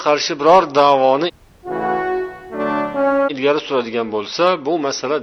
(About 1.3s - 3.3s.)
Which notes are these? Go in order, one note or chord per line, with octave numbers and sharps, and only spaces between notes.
C#3 E3 A3 F#4
D3 F#3 A3 D4
C#4